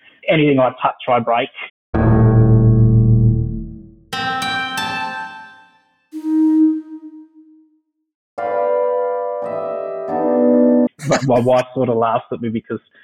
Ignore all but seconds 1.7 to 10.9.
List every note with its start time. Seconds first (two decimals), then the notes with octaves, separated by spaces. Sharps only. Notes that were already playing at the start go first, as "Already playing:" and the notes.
1.94 D#1 A2
4.13 C4
4.42 G5
4.77 A5
6.13 D#4
8.38 B4 D5 F5 G5
9.42 G4 D#5 E5
10.08 B3 D4 D#4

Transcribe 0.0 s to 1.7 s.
anything I touch, I break.